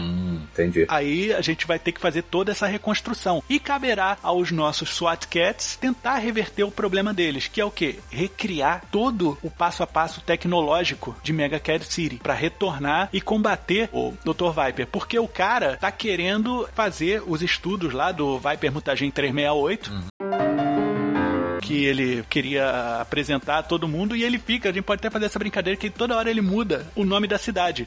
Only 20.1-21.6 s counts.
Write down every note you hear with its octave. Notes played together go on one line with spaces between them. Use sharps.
G3
F5
D3 D#5
D3 F5
G#3
D3
F2
F2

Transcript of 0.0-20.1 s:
Hum, entendi. Aí a gente vai ter que fazer toda essa reconstrução. E caberá aos nossos SWAT Cats tentar reverter o problema deles, que é o quê? Recriar todo o passo a passo tecnológico de Mega Cat City para retornar e combater o Dr. Viper, porque o cara tá querendo fazer os estudos lá do Viper Mutagen 368, uhum.